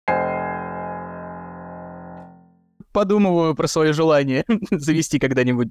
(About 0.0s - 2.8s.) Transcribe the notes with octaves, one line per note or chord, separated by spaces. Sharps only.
F1 C5 D#5 G#5 C7